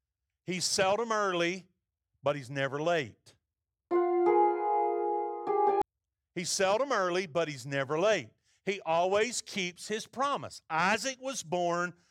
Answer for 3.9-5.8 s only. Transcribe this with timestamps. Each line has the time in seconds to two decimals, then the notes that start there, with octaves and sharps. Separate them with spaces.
3.91 F4 F5 F#5
4.26 G#4 A#4 B4
5.47 G4 G#4
5.67 G4 D5 G#5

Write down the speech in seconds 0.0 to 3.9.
He's seldom early, but he's never late.